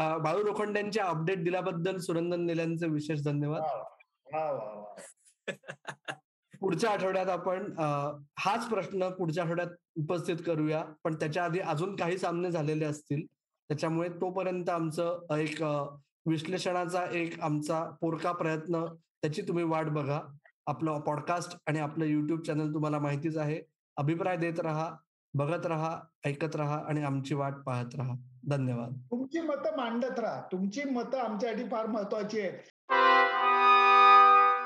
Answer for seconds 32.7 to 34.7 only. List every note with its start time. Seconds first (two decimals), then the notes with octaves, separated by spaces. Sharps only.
32.90 C4 F4 G4 B4 C5 B5
33.34 B3 G4 D#6